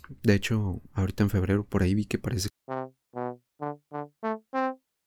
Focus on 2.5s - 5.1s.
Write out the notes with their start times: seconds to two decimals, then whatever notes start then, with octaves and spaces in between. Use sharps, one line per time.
2.69 C3
3.15 B2
3.61 D3
3.92 D3
4.23 A3
4.54 C4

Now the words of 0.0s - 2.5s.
de hecho, ahorita en febrero por ahí vi que parece